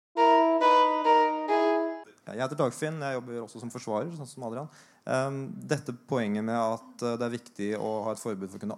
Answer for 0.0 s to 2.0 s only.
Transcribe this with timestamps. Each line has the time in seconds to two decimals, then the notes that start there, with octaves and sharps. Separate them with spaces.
0.17 E4 A#4
0.60 D#4 B4
1.05 D#4 A#4
1.49 E4 G#4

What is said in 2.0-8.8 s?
Jeg heter Dagfinn. Jeg jobber også som forsvarer. sånn som Adrian Eh, Dette poenget med at eh, det er viktig å ha et forbud for å kunne